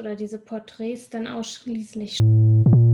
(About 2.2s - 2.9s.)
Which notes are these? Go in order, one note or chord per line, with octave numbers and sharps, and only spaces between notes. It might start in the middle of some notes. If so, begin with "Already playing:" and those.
Already playing: A2
A2
A#2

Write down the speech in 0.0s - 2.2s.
oder diese Porträts dann ausschließlich